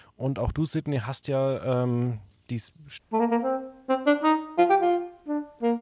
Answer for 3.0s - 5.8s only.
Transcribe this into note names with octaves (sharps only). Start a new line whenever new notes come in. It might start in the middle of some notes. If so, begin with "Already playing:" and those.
A3
A#3
A#3
C4
C4
D4
D#4
F4
G4
F4
D4
A#3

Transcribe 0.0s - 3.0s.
Und auch du, Sidney, hast ja ähm, die